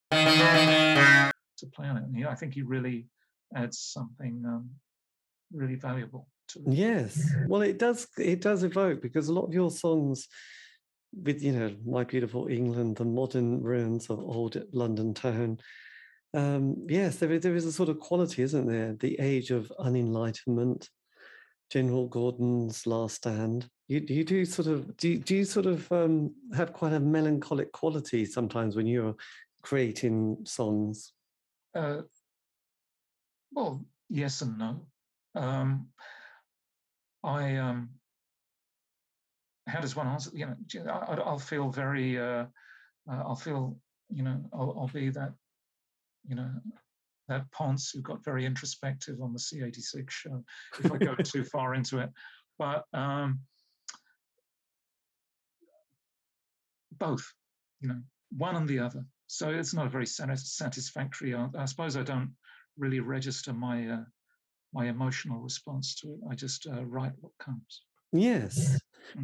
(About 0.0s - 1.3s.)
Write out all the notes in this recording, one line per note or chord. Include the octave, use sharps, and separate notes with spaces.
D#3
D#3
E3
D#3
D#3
C#3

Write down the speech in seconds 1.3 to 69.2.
to play on it. And he, I think he really adds something um, really valuable to it. Yes, well, it does. It does evoke because a lot of your songs with you know my beautiful england the modern ruins of old london town um, yes, there there is a sort of quality, isn't there? The age of unenlightenment, General Gordon's last stand. You, you do sort of do, do you sort of um, have quite a melancholic quality sometimes when you're creating songs? Uh, well, yes and no. Um, I um, how does one answer? You know, I, will feel very. Uh, uh, I'll feel. You know, I'll, I'll be that you know, that Ponce who got very introspective on the C86 show, if I go too far into it. But um, both, you know, one and the other. So it's not a very satisfactory answer. I suppose I don't really register my uh, my emotional response to it. I just uh, write what comes. Yes, mm.